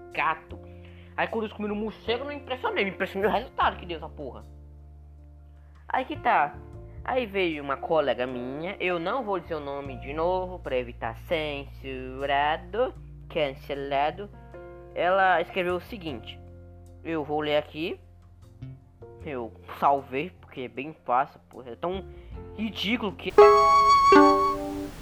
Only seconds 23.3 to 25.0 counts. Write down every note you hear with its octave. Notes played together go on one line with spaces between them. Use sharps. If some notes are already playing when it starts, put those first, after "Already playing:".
G#4 E5 C#6
D4 G4